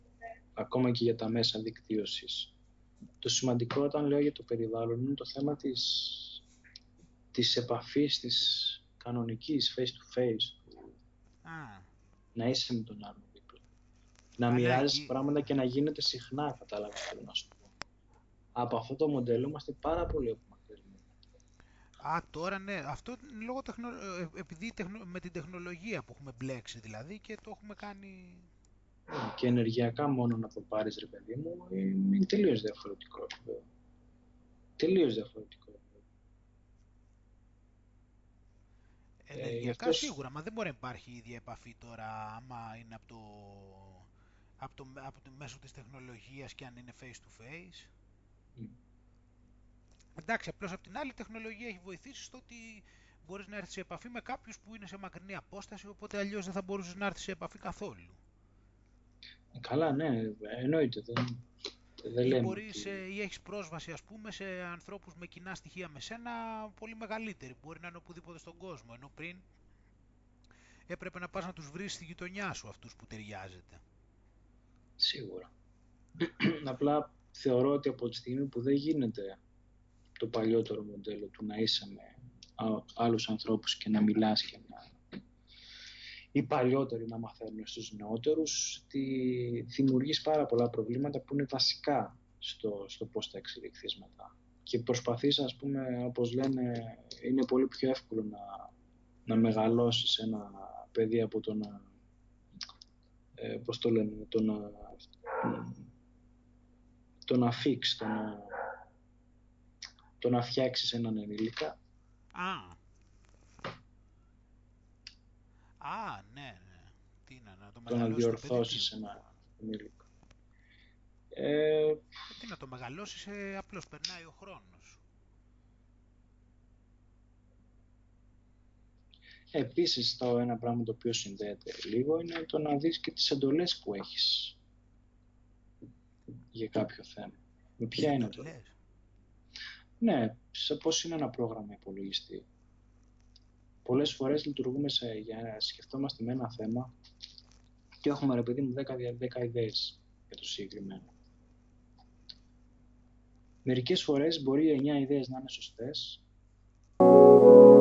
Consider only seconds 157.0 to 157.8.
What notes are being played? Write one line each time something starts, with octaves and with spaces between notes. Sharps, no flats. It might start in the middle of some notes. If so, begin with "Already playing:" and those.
Already playing: B2 F#3 C#4
G#4
B2 G#3 C#4 B4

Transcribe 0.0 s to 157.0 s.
ακόμα και για τα μέσα δικτύωσης. Το σημαντικό όταν λέω για το περιβάλλον είναι το θέμα της, της επαφής, της κανονικής face to face. Α. Να είσαι με τον άλλο δίπλα. Να μοιράζεις πράγματα και να γίνεται συχνά, κατάλαβες θέλω να σου πω από αυτό το μοντέλο είμαστε πάρα πολύ απομακρυσμένοι. Α, τώρα ναι, αυτό λόγω τεχνο... Ε, επειδή τεχνο... με την τεχνολογία που έχουμε μπλέξει δηλαδή και το έχουμε κάνει... Ναι, και ενεργειακά μόνο να το πάρεις ρε παιδί μου είναι τελείως διαφορετικό. Τελείως διαφορετικό. Ενεργειακά ε, σίγουρα, μα δεν μπορεί να υπάρχει η ίδια επαφή τώρα άμα είναι από το, από το, από το μέσο της τεχνολογίας και αν είναι face to face. Εντάξει, απλώς από την άλλη τεχνολογία έχει βοηθήσει στο ότι μπορείς να έρθεις σε επαφή με κάποιους που είναι σε μακρινή απόσταση, οπότε αλλιώς δεν θα μπορούσες να έρθεις σε επαφή καθόλου. Ε, καλά, ναι, εννοείται. Δεν, δεν ή, μπορείς, ότι... ή έχεις πρόσβαση ας πούμε σε ανθρώπους με κοινά στοιχεία με σένα πολύ μεγαλύτερη. Μπορεί να είναι οπουδήποτε στον κόσμο, ενώ πριν έπρεπε να πας να τους βρεις στη γειτονιά σου αυτούς που ταιριάζεται. Σίγουρα. Απλά θεωρώ ότι από τη στιγμή που δεν γίνεται το παλιότερο μοντέλο του να είσαι με άλλους ανθρώπους και να μιλάς και να... οι παλιότεροι να μαθαίνουν στους νεότερους, τη... δημιουργείς πάρα πολλά προβλήματα που είναι βασικά στο, στο πώς θα εξελιχθείς μετά. Και προσπαθείς, ας πούμε, όπως λένε, είναι πολύ πιο εύκολο να, να μεγαλώσεις ένα παιδί από το να, ε, πώς το λένε, το να το να φίξει, το να, το να φτιάξεις έναν ενήλικα. Α. Α, ναι, ναι. Τι είναι, να το, το να διορθώσεις ένα ενήλικα. Ε, ε, τι να το μεγαλώσεις, ε, απλώς περνάει ο χρόνος. Επίσης, το ένα πράγμα το οποίο συνδέεται λίγο είναι το να δεις και τις εντολές που έχεις για κάποιο θέμα. Με ποια είναι το. Ναι, σε πώς είναι ένα πρόγραμμα υπολογιστή. Πολλές φορές λειτουργούμε σε, για να σκεφτόμαστε με ένα θέμα και έχουμε ρε παιδί μου 10, 10 ιδέες για το συγκεκριμένο. Μερικές φορές μπορεί οι 9 ιδέες να είναι σωστές